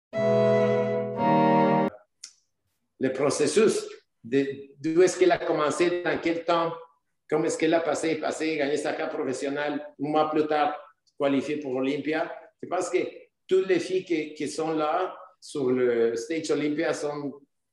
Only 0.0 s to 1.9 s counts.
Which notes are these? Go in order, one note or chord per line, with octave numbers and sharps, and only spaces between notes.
B2 G#3 B3 E5
D#3 G3 A#3 C#5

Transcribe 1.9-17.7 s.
le processus d'où est-ce qu'elle a commencé, dans quel temps, comment est-ce qu'elle a passé, passé, gagné sa carte professionnelle, un mois plus tard, qualifié pour Olympia. C'est parce que toutes les filles qui, qui sont là sur le stage Olympia sont.